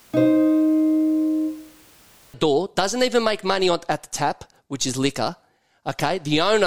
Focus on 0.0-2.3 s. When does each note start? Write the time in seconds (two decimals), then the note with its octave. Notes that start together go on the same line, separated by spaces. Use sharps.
0.13 D#4 C5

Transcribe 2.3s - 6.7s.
door. Doesn't even make money on, at the tap, which is liquor. Okay, the owner